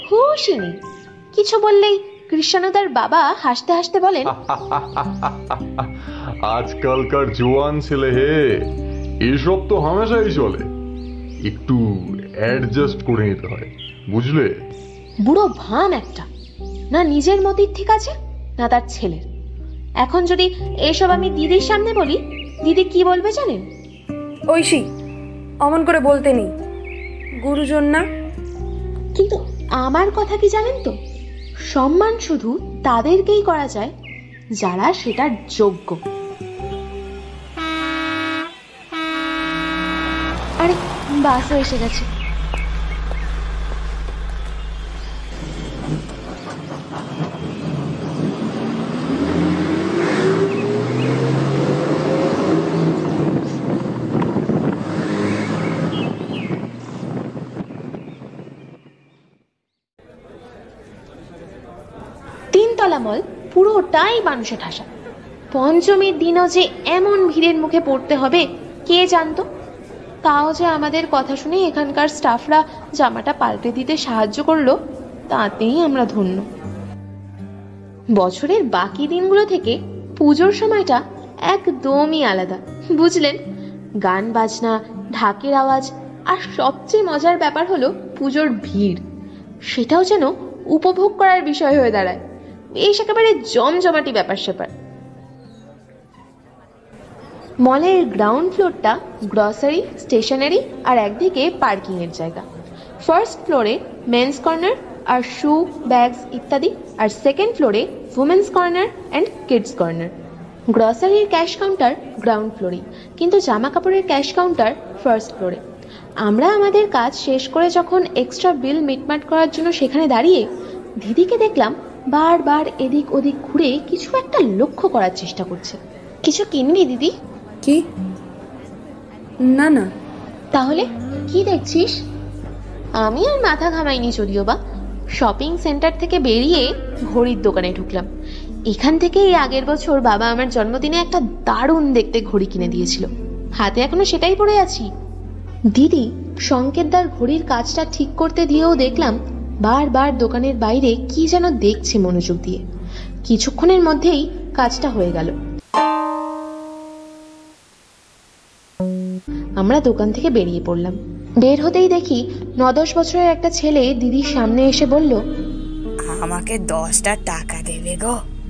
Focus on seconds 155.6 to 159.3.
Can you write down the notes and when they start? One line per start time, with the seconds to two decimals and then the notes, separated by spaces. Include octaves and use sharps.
155.74 D#4 D5 A5 C6
158.80 F#3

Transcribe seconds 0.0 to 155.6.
হুশই নেই। কিছু বললেই কৃষ্ণানুদার বাবা হাসতে হাসতে বলেন আজকালকার জোয়ান ছেলে হে এসব তো হামেশাই চলে। একটু অ্যাডজাস্ট করে নিতে হয় বুঝলে? বুড়ো ভান একটা। না নিজের মতির ঠিক আছে না তার ছেলের। এখন যদি এসব আমি দিদির সামনে বলি দিদি কি বলবে জানেন? ঐশী অমন করে বলতে নেই। গুরুজন না? কিন্তু আমার কথা কি জানেন তো? সম্মান শুধু তাদেরকেই করা যায় যারা সেটার যোগ্য। আরে বাসও এসে গেছে তিনতলা মল পুরোটাই মানুষে ঠাসা। পঞ্চমীর দিনও যে এমন ভিড়ের মুখে পড়তে হবে, কে জানতো? তাও যে আমাদের কথা শুনে এখানকার স্টাফরা জামাটা পাল্টে দিতে সাহায্য করল, তাতেই আমরা ধন্য। বছরের বাকি দিনগুলো থেকে পুজোর সময়টা একদমই আলাদা, বুঝলেন? গান বাজনা, ঢাকের আওয়াজ, আর সবচেয়ে মজার ব্যাপার হলো পুজোর ভিড়। সেটাও যেন উপভোগ করার বিষয় হয়ে দাঁড়ায়। বেশ একেবারে জমজমাটি ব্যাপার স্যাপার। মলের গ্রাউন্ড ফ্লোরটা গ্রসারি স্টেশনারি আর একদিকে পার্কিং এর জায়গা। ফার্স্ট ফ্লোরে মেন্স কর্নার আর শু ব্যাগস ইত্যাদি আর সেকেন্ড ফ্লোরে women's corner and kids corner গ্রসারির cash counter ground ফ্লোরে কিন্তু জামা কাপড়ের ক্যাশ কাউন্টার ফার্স্ট ফ্লোরে আমরা আমাদের কাজ শেষ করে যখন এক্সট্রা বিল মিটমাট করার জন্য সেখানে দাঁড়িয়ে, দিদিকে দেখলাম বারবার এদিক ওদিক ঘুরে কিছু একটা লক্ষ্য করার চেষ্টা করছে। কিছু কিনবি দিদি? কি? না না। তাহলে কি দেখছিস? আমি আর মাথা ঘামাইনি যদিও বা। শপিং সেন্টার থেকে বেরিয়ে ঘড়ির দোকানে ঢুকলাম। এখান থেকে এই আগের বছর বাবা আমার জন্মদিনে একটা দারুণ দেখতে ঘড়ি কিনে দিয়েছিল। হাতে এখনও সেটাই পড়ে আছি। দিদি সংকেতদার ঘড়ির কাজটা ঠিক করতে দিয়েও দেখলাম বারবার দোকানের বাইরে কি যেন দেখছে মনোযোগ দিয়ে। কিছুক্ষণের মধ্যেই কাজটা হয়ে গেল।